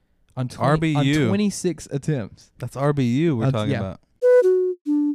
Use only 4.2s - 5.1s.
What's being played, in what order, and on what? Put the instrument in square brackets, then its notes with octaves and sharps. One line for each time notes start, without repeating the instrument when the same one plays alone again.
[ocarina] B4
F#4
D4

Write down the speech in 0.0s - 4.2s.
On, 20, RBU. on 26 attempts. That's RBU we're Uh, talking yeah. about.